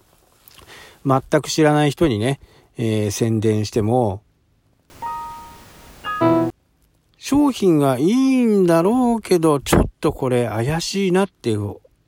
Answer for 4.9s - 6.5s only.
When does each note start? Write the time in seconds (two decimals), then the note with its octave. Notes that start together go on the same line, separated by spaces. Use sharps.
5.02 A#5 D#6
6.04 D#6 G#6 F7
6.21 B2 E3 F3 E4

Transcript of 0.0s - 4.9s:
全く知らない人にね、えー、宣伝しても、